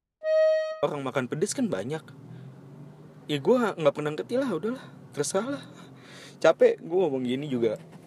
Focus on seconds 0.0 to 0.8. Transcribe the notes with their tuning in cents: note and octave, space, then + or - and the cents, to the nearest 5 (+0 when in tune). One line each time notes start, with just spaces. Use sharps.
D#5 +20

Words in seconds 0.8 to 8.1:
Orang makan pedes kan banyak ya gue nggak pernah ngerti lah udahlah terserah lah. Capek gue ngomong gini juga.